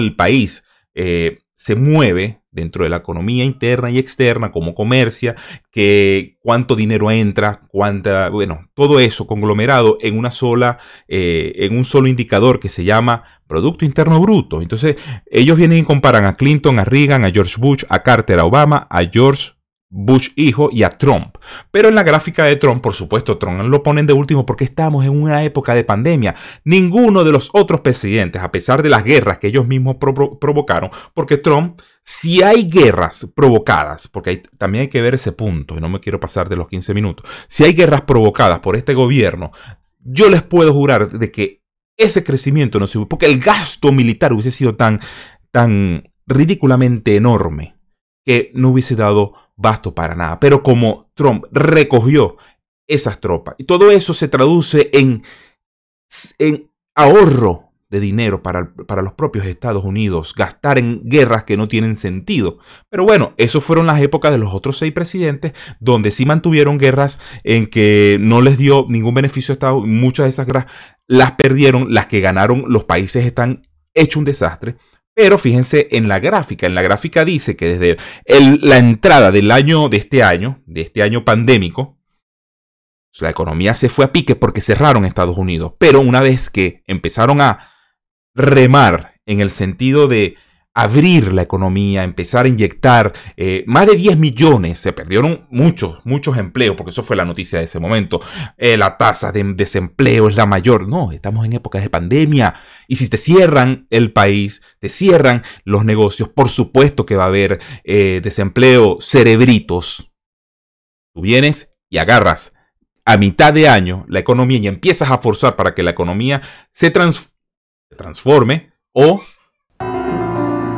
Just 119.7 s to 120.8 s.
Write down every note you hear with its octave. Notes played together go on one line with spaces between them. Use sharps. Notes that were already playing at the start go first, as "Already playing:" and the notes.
C2 F#4
F4
F#4
A#2 F3 F4
F4
C2 D4
D4
A#2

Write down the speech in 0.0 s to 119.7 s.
el país eh, se mueve dentro de la economía interna y externa, cómo comercia, que cuánto dinero entra, cuánta, bueno, todo eso conglomerado en una sola, eh, en un solo indicador que se llama Producto Interno Bruto. Entonces, ellos vienen y comparan a Clinton, a Reagan, a George Bush, a Carter, a Obama, a George Bush hijo y a Trump. Pero en la gráfica de Trump, por supuesto, Trump lo ponen de último porque estamos en una época de pandemia. Ninguno de los otros presidentes, a pesar de las guerras que ellos mismos provocaron, porque Trump, si hay guerras provocadas, porque también hay que ver ese punto, y no me quiero pasar de los 15 minutos, si hay guerras provocadas por este gobierno, yo les puedo jurar de que ese crecimiento no se porque el gasto militar hubiese sido tan, tan ridículamente enorme que no hubiese dado basto para nada. Pero como Trump recogió esas tropas y todo eso se traduce en, en ahorro de dinero para, para, los propios Estados Unidos, gastar en guerras que no tienen sentido. Pero bueno, eso fueron las épocas de los otros seis presidentes, donde sí mantuvieron guerras en que no les dio ningún beneficio a Estados Unidos. Muchas de esas guerras las perdieron, las que ganaron los países están hecho un desastre. Pero fíjense en la gráfica. En la gráfica dice que desde la entrada del año de este año, de este año pandémico, La economía se fue a pique porque cerraron Estados Unidos. Pero una vez que empezaron a remar en el sentido de abrir la economía, empezar a inyectar eh, más de 10 millones, se perdieron muchos, muchos empleos, porque eso fue la noticia de ese momento. Eh, la tasa de desempleo es la mayor. No, estamos en épocas de pandemia. Y si te cierran el país, te cierran los negocios, por supuesto que va a haber eh, desempleo, cerebritos. Tú vienes y agarras a mitad de año la economía y empiezas a forzar para que la economía se, se transforme o